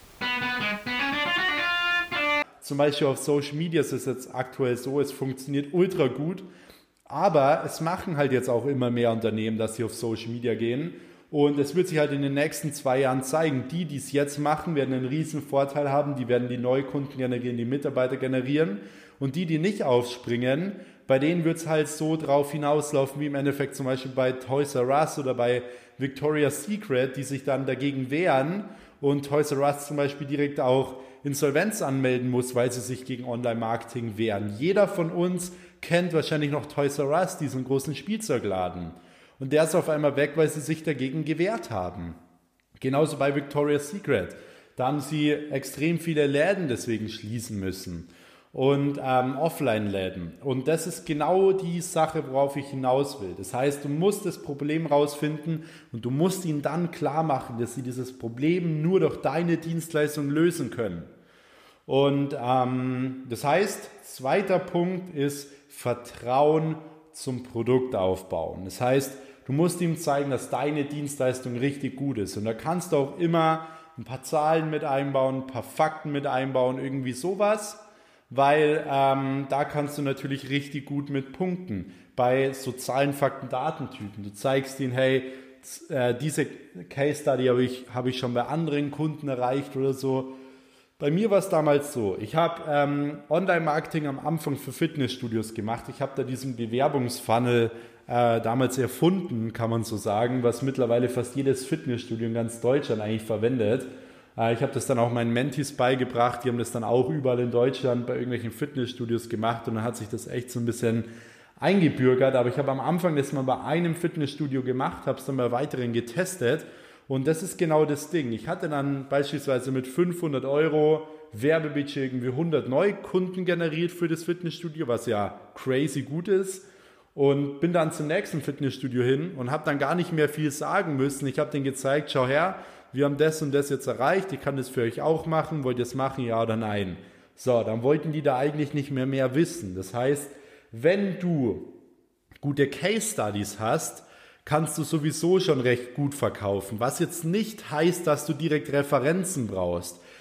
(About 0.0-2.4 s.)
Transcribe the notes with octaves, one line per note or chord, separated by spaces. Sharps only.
B3
B3
G#3
B3
C#4
D4
F4
F#4
D4
F4
F4
D4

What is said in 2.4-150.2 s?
zum Beispiel auf Social Media ist es jetzt aktuell so, es funktioniert ultra gut, aber es machen halt jetzt auch immer mehr Unternehmen, dass sie auf Social Media gehen. Und es wird sich halt in den nächsten zwei Jahren zeigen, die, die es jetzt machen, werden einen riesen Vorteil haben, die werden die Neukunden generieren, die Mitarbeiter generieren. Und die, die nicht aufspringen, bei denen wird es halt so drauf hinauslaufen, wie im Endeffekt zum Beispiel bei Toys R Us oder bei Victoria's Secret, die sich dann dagegen wehren. Und Toys R Us zum Beispiel direkt auch Insolvenz anmelden muss, weil sie sich gegen Online-Marketing wehren. Jeder von uns kennt wahrscheinlich noch Toys R Us, diesen großen Spielzeugladen. Und der ist auf einmal weg, weil sie sich dagegen gewehrt haben. Genauso bei Victoria's Secret. Da haben sie extrem viele Läden deswegen schließen müssen und ähm, Offline-Läden. Und das ist genau die Sache, worauf ich hinaus will. Das heißt, du musst das Problem rausfinden und du musst ihnen dann klar machen, dass sie dieses Problem nur durch deine Dienstleistung lösen können. Und ähm, das heißt, zweiter Punkt ist Vertrauen zum Produkt aufbauen. Das heißt, du musst ihm zeigen, dass deine Dienstleistung richtig gut ist. Und da kannst du auch immer ein paar Zahlen mit einbauen, ein paar Fakten mit einbauen, irgendwie sowas weil ähm, da kannst du natürlich richtig gut mit punkten. Bei sozialen Fakten, Datentypen. Du zeigst ihnen, hey, äh, diese Case Study habe ich, hab ich schon bei anderen Kunden erreicht oder so. Bei mir war es damals so, ich habe ähm, Online-Marketing am Anfang für Fitnessstudios gemacht. Ich habe da diesen Bewerbungsfunnel äh, damals erfunden, kann man so sagen, was mittlerweile fast jedes Fitnessstudio in ganz Deutschland eigentlich verwendet. Äh, ich habe das dann auch meinen Mentis beigebracht, die haben das dann auch überall in Deutschland bei irgendwelchen Fitnessstudios gemacht und dann hat sich das echt so ein bisschen eingebürgert. Aber ich habe am Anfang das mal bei einem Fitnessstudio gemacht, habe es dann bei weiteren getestet und das ist genau das Ding. Ich hatte dann beispielsweise mit 500 Euro Werbebudget irgendwie 100 Neukunden generiert für das Fitnessstudio, was ja crazy gut ist. Und bin dann zum nächsten Fitnessstudio hin und habe dann gar nicht mehr viel sagen müssen. Ich habe denen gezeigt, schau her, wir haben das und das jetzt erreicht, ich kann das für euch auch machen, wollt ihr es machen, ja oder nein? So, dann wollten die da eigentlich nicht mehr mehr wissen. Das heißt, wenn du gute Case Studies hast, kannst du sowieso schon recht gut verkaufen. Was jetzt nicht heißt, dass du direkt Referenzen brauchst.